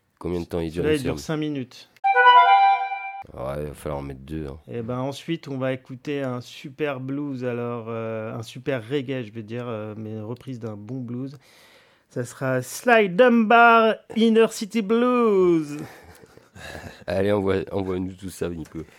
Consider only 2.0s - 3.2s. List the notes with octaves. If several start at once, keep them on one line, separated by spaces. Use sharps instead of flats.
G5
B4
B5
F5
G5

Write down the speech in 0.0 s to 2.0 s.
Combien de temps il dure Là, il dure 5 minutes.